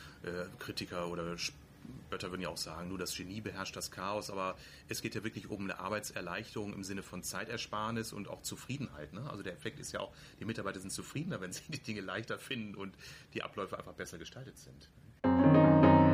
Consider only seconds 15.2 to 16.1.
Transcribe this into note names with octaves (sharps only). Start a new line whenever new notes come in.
F#2 C4
D#3 C#4
C4 D#4
F#2
F#2 C4 D#4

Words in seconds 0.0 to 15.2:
Äh, Kritiker oder Bötter würden ja auch sagen, nur das Genie beherrscht das Chaos, aber es geht ja wirklich um eine Arbeitserleichterung im Sinne von Zeitersparnis und auch Zufriedenheit. Ne? Also der Effekt ist ja auch, die Mitarbeiter sind zufriedener, wenn sie die Dinge leichter finden und die Abläufe einfach besser gestaltet sind.